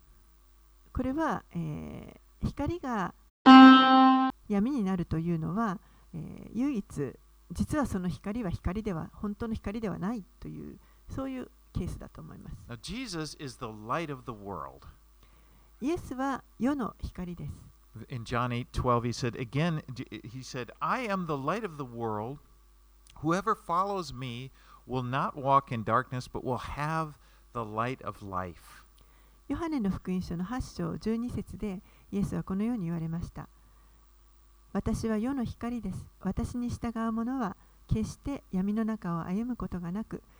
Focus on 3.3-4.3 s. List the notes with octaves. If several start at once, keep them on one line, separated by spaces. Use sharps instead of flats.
C4